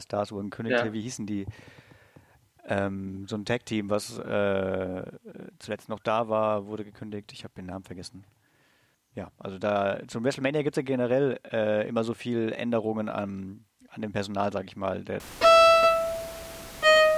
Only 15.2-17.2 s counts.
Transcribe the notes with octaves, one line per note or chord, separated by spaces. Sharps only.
E5
D#5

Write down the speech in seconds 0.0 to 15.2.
Stars wurden gekündigt. Ja. Wie hießen die? Ähm, so ein Tag-Team, was äh, zuletzt noch da war, wurde gekündigt. Ich habe den Namen vergessen. Ja, also da zum WrestleMania gibt es ja generell äh, immer so viel Änderungen an, an dem Personal, sag ich mal. Da